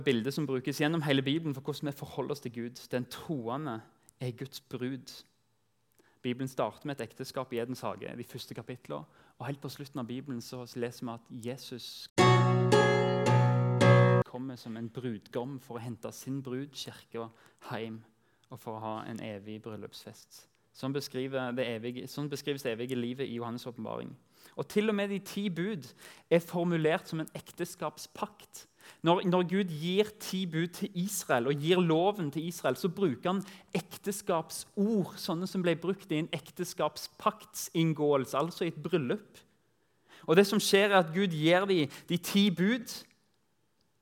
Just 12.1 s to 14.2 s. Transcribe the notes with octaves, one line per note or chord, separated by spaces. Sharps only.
B2 F#3 F#4
B2 F#3 G#4
B2 F#3
B2 F#3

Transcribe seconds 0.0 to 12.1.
bildet som brukes gjennom hele Bibelen for hvordan vi forholder oss til Gud. Den troende er Guds brud. Bibelen starter med et ekteskap i Edens hage. de første kapitlene. Og helt på slutten av Bibelen så leser vi at Jesus